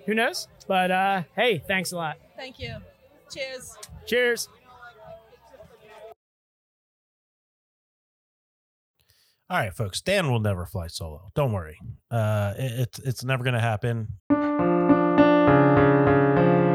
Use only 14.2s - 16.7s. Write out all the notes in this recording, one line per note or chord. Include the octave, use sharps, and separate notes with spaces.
D4
F3
D4
D4
C#3
C#3
C#3
F3